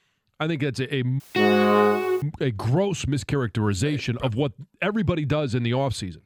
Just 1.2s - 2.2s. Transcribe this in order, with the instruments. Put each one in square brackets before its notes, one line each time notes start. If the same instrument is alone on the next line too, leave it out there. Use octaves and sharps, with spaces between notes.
[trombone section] G#2 G#3 [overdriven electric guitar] F#4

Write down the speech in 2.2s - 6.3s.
a gross mischaracterization of what everybody does in the offseason.